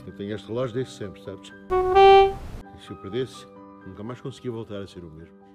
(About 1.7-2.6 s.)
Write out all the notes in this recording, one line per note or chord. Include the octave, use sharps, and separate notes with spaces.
F#4
F#4
G4